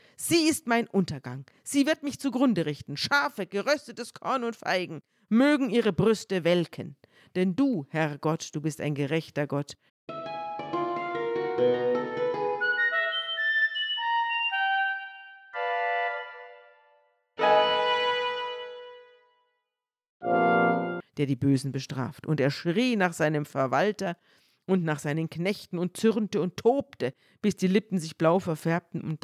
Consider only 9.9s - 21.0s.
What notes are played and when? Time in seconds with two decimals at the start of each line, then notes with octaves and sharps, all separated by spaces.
10.09 E5
10.26 G#5
10.59 D5
10.73 F4
10.96 F5
11.15 A#4
11.36 F#4
11.58 B2
11.74 A#5
11.95 A4
12.17 B4
12.34 G#4
12.61 F#6
12.78 A#6
12.92 E5
13.12 G7
13.37 A6
13.75 F#7
13.97 A#5
14.29 F7
14.51 G5
15.54 B4 D5 F5 A5 B5
17.39 A4 B4 D#5 G#5
20.24 A#1 C3 F3 B3 D5 F5